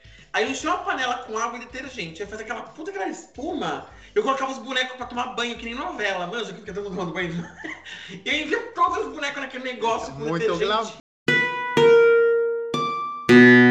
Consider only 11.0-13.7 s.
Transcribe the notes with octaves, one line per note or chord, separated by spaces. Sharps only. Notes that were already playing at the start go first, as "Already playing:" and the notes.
B4
A#4
D6
B2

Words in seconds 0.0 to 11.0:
Aí eu enchia uma panela com água e detergente. Aí fazia aquela puta aquela espuma. Eu colocava os bonecos pra tomar banho, que nem novela, manja, que fica todo mundo tomando banho. e aí envia todos os bonecos naquele negócio com muito detergente.